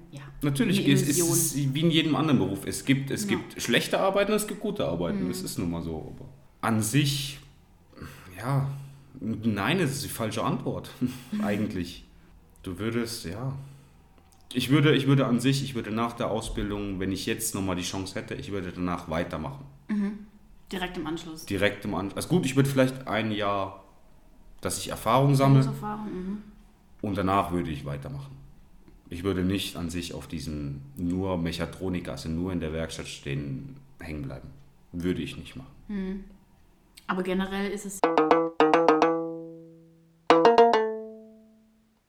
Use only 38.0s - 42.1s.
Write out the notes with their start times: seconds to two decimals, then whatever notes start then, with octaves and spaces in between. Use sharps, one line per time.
38.04 E3
38.18 D#3
38.31 E3
38.60 D#3
38.74 E3
38.88 D#3
39.02 E3
40.30 E3
40.45 A#3
40.58 A#3
40.73 A3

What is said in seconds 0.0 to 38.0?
ja, Natürlich eine ist es wie in jedem anderen Beruf. Es gibt, es Ja. gibt schlechte Arbeiten, es gibt gute Arbeiten. Das ist nun mal so. Aber an sich, ja, nein, das ist die falsche Antwort. Eigentlich. Du würdest, ja. Ich würde, ich würde an sich, ich würde nach der Ausbildung, wenn ich jetzt nochmal die Chance hätte, ich würde danach weitermachen. Direkt im Anschluss. Direkt im Anschluss. Also gut, ich würde vielleicht ein Jahr, dass ich Erfahrung sammle. Mhm. Und danach würde ich weitermachen. Ich würde nicht an sich auf diesen nur Mechatroniker, also nur in der Werkstatt stehen, hängen bleiben. Würde ich nicht machen. Aber generell ist es